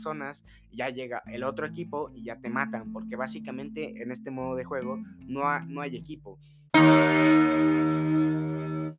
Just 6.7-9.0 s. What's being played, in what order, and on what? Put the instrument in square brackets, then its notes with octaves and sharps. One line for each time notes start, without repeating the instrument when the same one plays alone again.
[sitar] D#2 D#4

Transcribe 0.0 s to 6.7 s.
zonas ya llega el otro equipo y ya te matan, porque básicamente en este modo de juego no, no hay equipo.